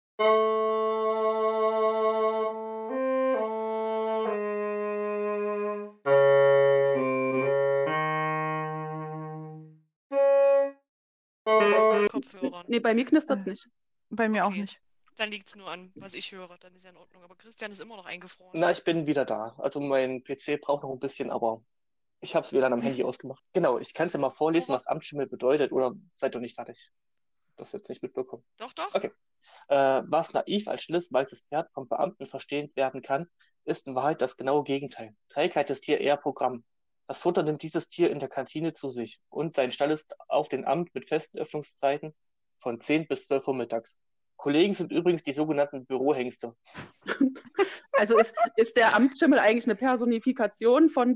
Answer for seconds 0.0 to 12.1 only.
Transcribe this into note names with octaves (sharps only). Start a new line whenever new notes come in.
A3
A3
C4
A3
G#3
C#3
C3
C3
C#3
D#3
C#4
A3
G#3
A3
G#3